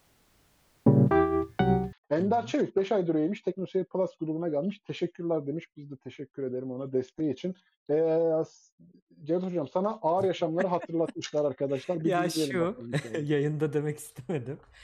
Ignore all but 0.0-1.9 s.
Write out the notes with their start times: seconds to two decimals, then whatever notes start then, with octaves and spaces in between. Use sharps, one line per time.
0.86 A#2 C#3 G3
1.11 E2 E4 G4 D6
1.59 C2 F#3 G4 F#5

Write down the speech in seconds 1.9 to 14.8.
Ender Hı. Çevik 5 aydır üyeymiş. TeknoSeyir Plus grubuna gelmiş. Teşekkürler demiş. Biz de teşekkür ederim ona desteği için. Ee, Cevdet Hocam sana ağır yaşamları hatırlatmışlar arkadaşlar. Bir Ya şu hikayeyi. yayında demek istemedim.